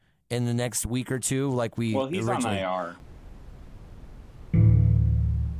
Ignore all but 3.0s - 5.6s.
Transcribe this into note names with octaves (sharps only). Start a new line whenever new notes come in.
D2 A2 E3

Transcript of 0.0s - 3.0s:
in the next week or two, like we. Well, he's on IR.